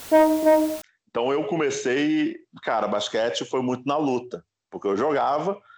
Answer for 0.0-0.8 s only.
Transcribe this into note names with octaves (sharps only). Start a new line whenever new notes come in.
D#4
D#4